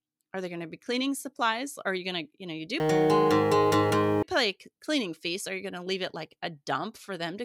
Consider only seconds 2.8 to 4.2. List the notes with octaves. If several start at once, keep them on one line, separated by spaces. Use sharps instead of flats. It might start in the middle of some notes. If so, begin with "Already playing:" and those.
Already playing: D#3 D#4
F#3
G#3
G#2
G#3
G#2
G#2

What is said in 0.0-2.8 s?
are there going to be cleaning supplies are you going to you know you do